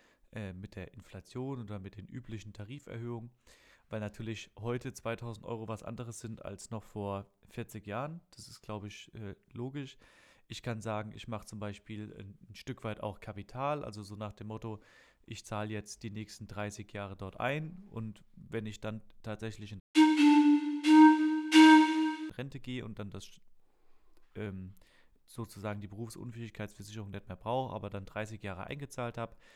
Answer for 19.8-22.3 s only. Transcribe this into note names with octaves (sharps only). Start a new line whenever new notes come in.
D#4
D4
D#4
D#4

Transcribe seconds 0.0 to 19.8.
äh, mit der Inflation oder mit den üblichen Tariferhöhungen, weil natürlich heute 2000 Euro was anderes sind als noch vor 40 Jahren. Das ist, glaube ich, äh, logisch. Ich kann sagen, ich mache zum Beispiel ein, Stück weit auch Kapital, also so nach dem Motto, ich zahle jetzt die nächsten 30 Jahre dort ein und wenn ich dann tatsächlich in